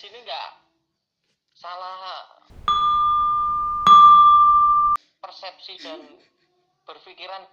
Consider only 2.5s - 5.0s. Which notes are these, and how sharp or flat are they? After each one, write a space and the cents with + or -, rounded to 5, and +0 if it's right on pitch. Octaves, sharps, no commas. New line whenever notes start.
D6 +35
D6 +15